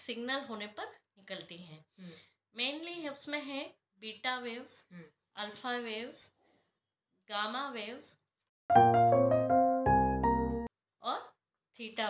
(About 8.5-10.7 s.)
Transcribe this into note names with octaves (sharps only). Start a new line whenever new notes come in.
F5
A#2 G5
F5
C4 C#5
D#5
C4 F5
C2 G#5
A#3 A#5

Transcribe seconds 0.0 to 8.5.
सिग्नल होने पर निकलती हैं। हम्म, मेनली उसमें है बीटा वेव्स हम्म, अल्फ़ा वेव्स गामा वेव्स